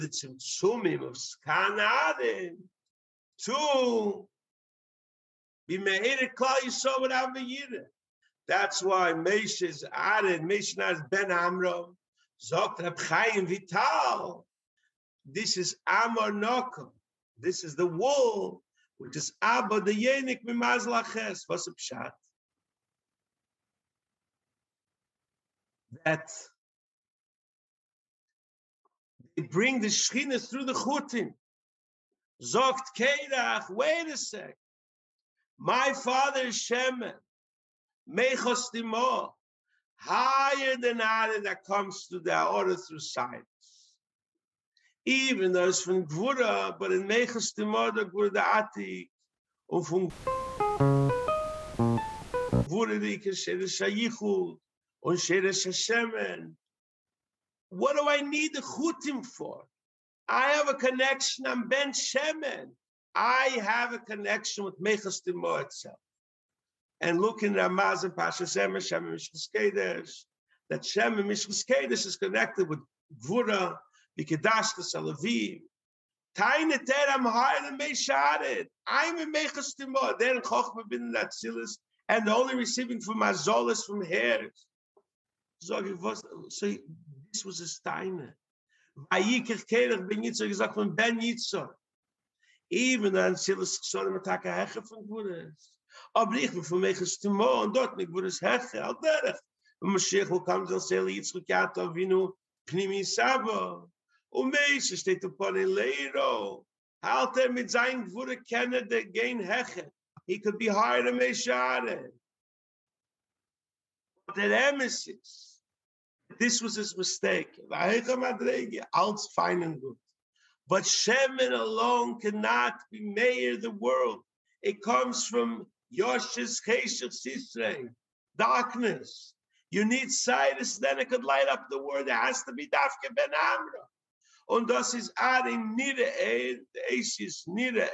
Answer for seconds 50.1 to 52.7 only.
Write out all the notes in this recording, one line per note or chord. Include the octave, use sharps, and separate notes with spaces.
C5
G#4
C#3
B4
D#5
A#2
A5
B4
B1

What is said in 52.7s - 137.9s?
Gvura die Keshere Shere Shashemen. What do I need the Chutim for? I have a connection, I'm Ben Shemen. I have a connection with Mechostimo itself. And looking at Ramaz and Pasha Shemen, Shemen Mishkas Kedesh, that Shem and Mishkas Kedesh is connected with Gvura, Bikedash, the Salavim. Taine ter am heile me shadet. I'm in mechas timo. Then chochma bin that silas, and only receiving from azolas from hairs. So so was a steine. Vayikir kelech ben yitzor gesagt von ben yitzor. Even dann silas soll man taka heche von Gvura. Aber ich bin von mechas timo und dort mit Gvura heche, al derech. Mashiach will come to say Yitzchak Yaakov Avinu Pnimi Saba. Und Meisha steht upon in Leiro. Halt er mit seinem Gvura kenne der Gein Heche. He could be higher than Meshare. But the emesis, this was his mistake. All's fine and good. But Shemin alone cannot be mayor of the world. It comes from Yosh's Cheshach Sisrei, darkness. You need Cyrus, then it could light up the world. It has to be Dafke Ben Amra. Und das ist adding nire e, es ist nire